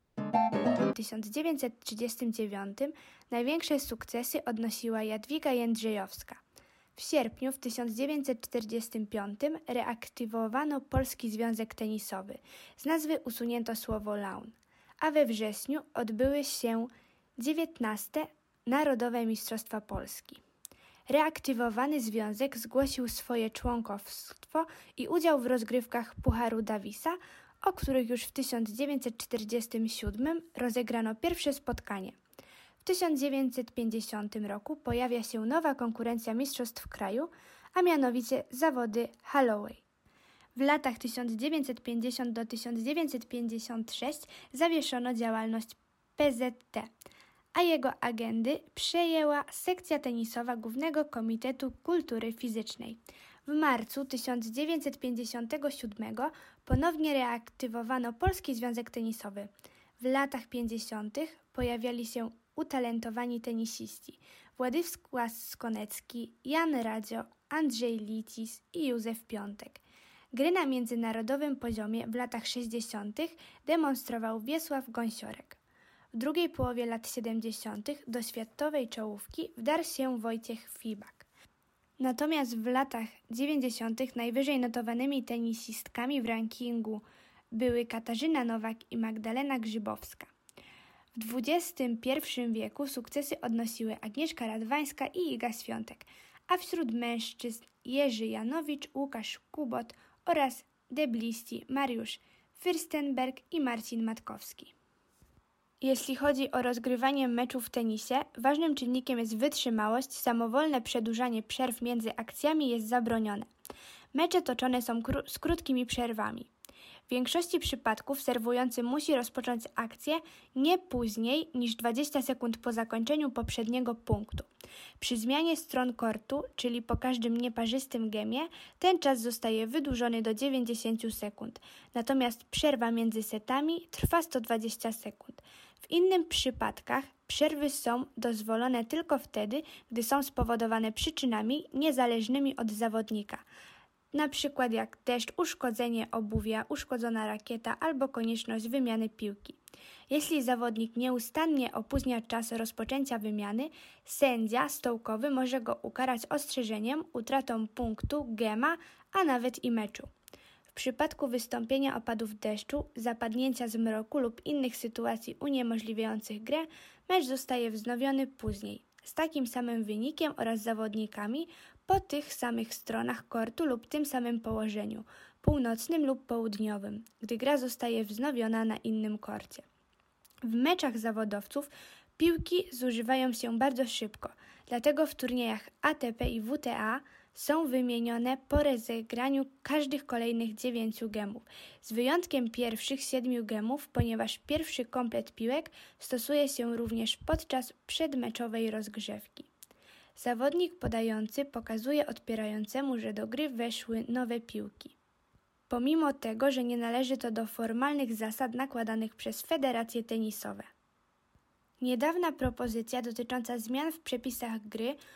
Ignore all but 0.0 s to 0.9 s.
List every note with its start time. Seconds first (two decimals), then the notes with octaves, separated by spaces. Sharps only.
0.17 D3 G#3
0.33 A3 F5 G5 A5
0.52 G2 G3 G#3 D4 E4 C#5
0.64 A2 B3 C#5 D#5 E5 A#5
0.78 E3 G#3 C4 C#4 G4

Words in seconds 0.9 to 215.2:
1939 największe sukcesy odnosiła Jadwiga Jędrzejowska. W sierpniu w 1945 reaktywowano Polski Związek Tenisowy. Z nazwy usunięto słowo laun, a we wrześniu odbyły się 19. Narodowe Mistrzostwa Polski. Reaktywowany związek zgłosił swoje członkostwo i udział w rozgrywkach Pucharu Davisa o których już w 1947 rozegrano pierwsze spotkanie. W 1950 roku pojawia się nowa konkurencja mistrzostw kraju, a mianowicie zawody Holloway. W latach 1950 do 1956 zawieszono działalność PZT, a jego agendy przejęła sekcja tenisowa Głównego Komitetu Kultury Fizycznej. W marcu 1957 ponownie reaktywowano Polski Związek Tenisowy. W latach 50. pojawiali się utalentowani tenisiści Władysław Skonecki, Jan Radzio, Andrzej Licis i Józef Piątek. Gry na międzynarodowym poziomie w latach 60. demonstrował Wiesław Gąsiorek. W drugiej połowie lat 70. do światowej czołówki wdarł się Wojciech Fibak. Natomiast w latach 90. najwyżej notowanymi tenisistkami w rankingu były Katarzyna Nowak i Magdalena Grzybowska. W XXI wieku sukcesy odnosiły Agnieszka Radwańska i Iga Świątek, a wśród mężczyzn Jerzy Janowicz, Łukasz Kubot oraz debliści Mariusz Fürstenberg i Marcin Matkowski. Jeśli chodzi o rozgrywanie meczów w tenisie, ważnym czynnikiem jest wytrzymałość, samowolne przedłużanie przerw między akcjami jest zabronione. Mecze toczone są kró z krótkimi przerwami. W większości przypadków serwujący musi rozpocząć akcję nie później niż 20 sekund po zakończeniu poprzedniego punktu. Przy zmianie stron kortu, czyli po każdym nieparzystym gemie, ten czas zostaje wydłużony do 90 sekund, natomiast przerwa między setami trwa 120 sekund. W innych przypadkach przerwy są dozwolone tylko wtedy, gdy są spowodowane przyczynami niezależnymi od zawodnika na przykład jak deszcz, uszkodzenie obuwia, uszkodzona rakieta albo konieczność wymiany piłki. Jeśli zawodnik nieustannie opóźnia czas rozpoczęcia wymiany, sędzia stołkowy może go ukarać ostrzeżeniem, utratą punktu, gema, a nawet i meczu. W przypadku wystąpienia opadów deszczu, zapadnięcia zmroku lub innych sytuacji uniemożliwiających grę, mecz zostaje wznowiony później z takim samym wynikiem oraz zawodnikami po tych samych stronach kortu lub tym samym położeniu, północnym lub południowym, gdy gra zostaje wznowiona na innym korcie. W meczach zawodowców piłki zużywają się bardzo szybko, dlatego w turniejach ATP i WTA są wymienione po rozegraniu każdych kolejnych dziewięciu gemów, z wyjątkiem pierwszych siedmiu gemów, ponieważ pierwszy komplet piłek stosuje się również podczas przedmeczowej rozgrzewki. Zawodnik podający pokazuje odpierającemu, że do gry weszły nowe piłki. Pomimo tego, że nie należy to do formalnych zasad nakładanych przez federacje tenisowe. Niedawna propozycja dotycząca zmian w przepisach gry